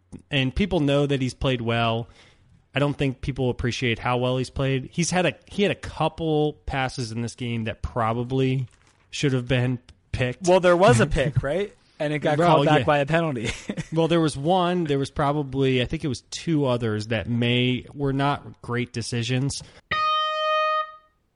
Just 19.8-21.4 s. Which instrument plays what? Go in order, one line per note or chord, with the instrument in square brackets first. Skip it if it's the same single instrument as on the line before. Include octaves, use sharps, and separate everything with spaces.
[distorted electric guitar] D#5